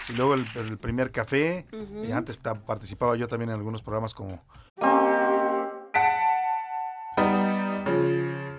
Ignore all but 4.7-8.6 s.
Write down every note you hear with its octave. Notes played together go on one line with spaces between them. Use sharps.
A#3 C4 C#4 G4 D#5
F#5 A5 B6 D7
G3 B3 D#4
C#3 F3